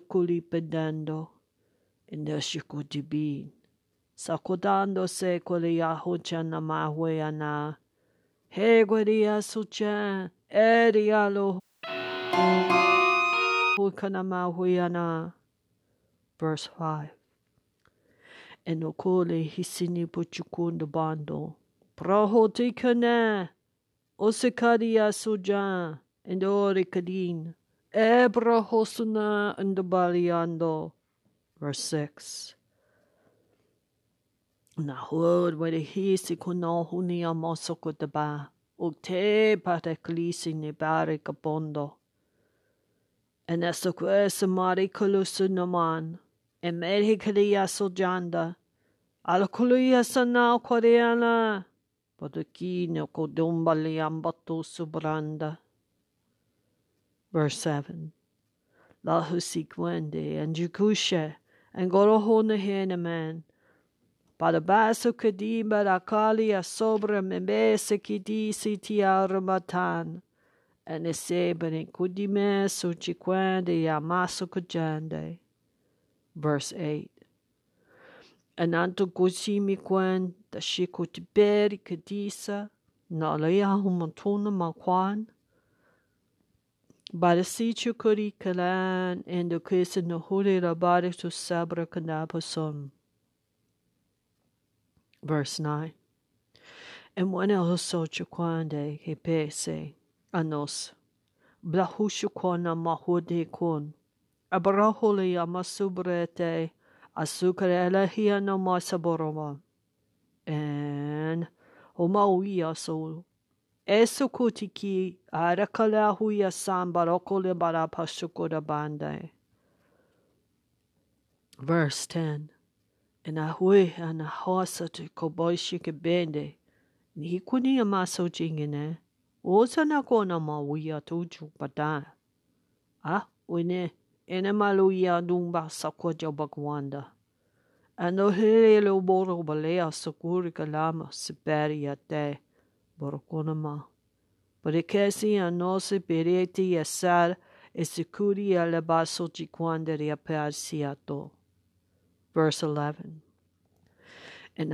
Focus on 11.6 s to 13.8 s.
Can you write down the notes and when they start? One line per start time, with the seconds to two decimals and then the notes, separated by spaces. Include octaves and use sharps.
11.84 F#4 E5
12.33 F#3 F4 A5
12.70 F4 D6 D#6
13.33 F#4 A#4